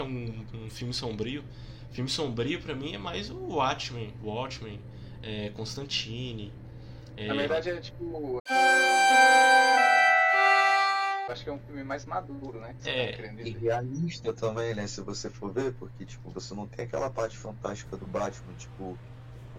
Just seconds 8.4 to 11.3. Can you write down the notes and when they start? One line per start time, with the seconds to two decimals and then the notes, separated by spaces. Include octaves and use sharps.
8.51 F#3 C4 G5 G6
9.11 B3 C4
9.74 E5 F#5
10.33 G4